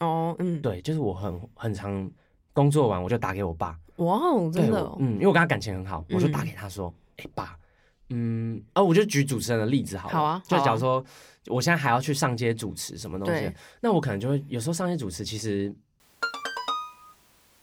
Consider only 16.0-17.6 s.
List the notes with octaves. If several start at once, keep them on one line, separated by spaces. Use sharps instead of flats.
F6
D6
G6
B5
D#6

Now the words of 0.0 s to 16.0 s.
哦，嗯，对，就是我很很常工作完我就打给我爸。哇哦，真，的、哦，嗯，因为我跟他感情很好，我就嗯打给他说：“哎、爸，嗯，啊，我就举主持人的例子好了。好啊好啊就假如说我现在还要去上街主持什么东西，那我可能就会有时候上街主持，其实。